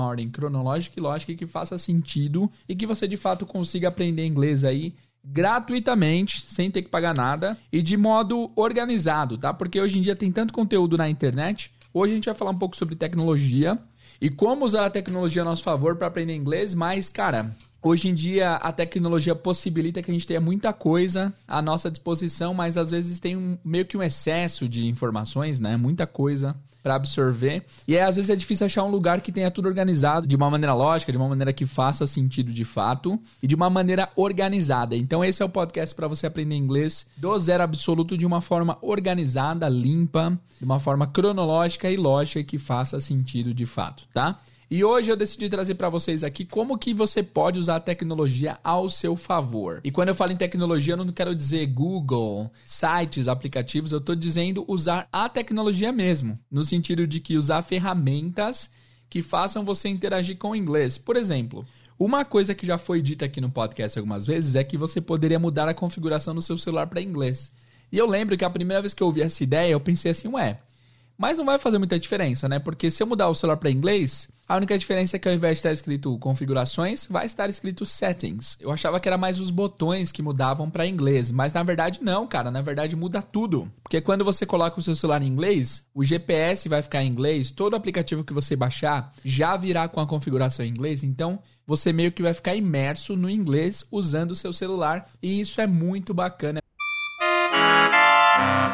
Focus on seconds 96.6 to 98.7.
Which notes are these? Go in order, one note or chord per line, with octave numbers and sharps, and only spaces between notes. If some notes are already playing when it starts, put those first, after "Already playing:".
D6
F4 D#5
E3 G#3 C#4 F6 F#6
D5 E5 F5 A5 C6
G2 C3